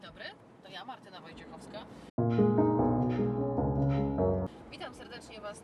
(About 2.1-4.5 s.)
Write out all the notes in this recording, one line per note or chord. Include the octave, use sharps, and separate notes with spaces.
A#2
G#3
D#4
B1
B2
G#3
C#4
C#2
C#3
G#3
F#2